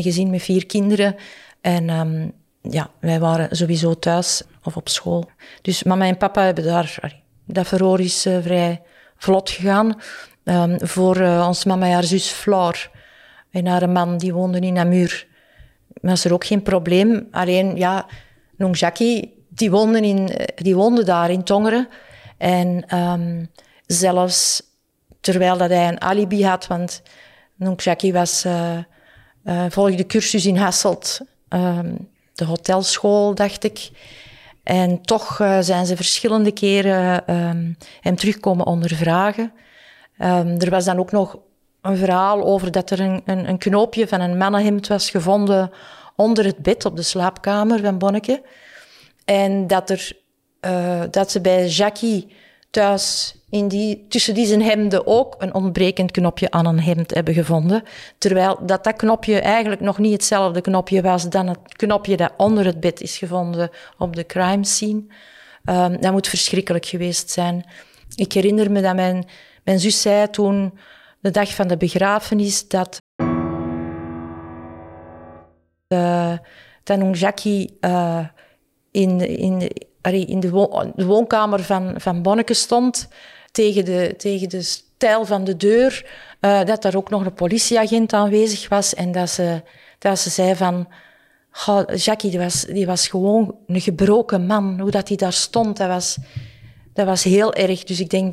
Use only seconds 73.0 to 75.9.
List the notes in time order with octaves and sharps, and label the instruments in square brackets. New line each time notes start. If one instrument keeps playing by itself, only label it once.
[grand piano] G1 E2 E4 C#6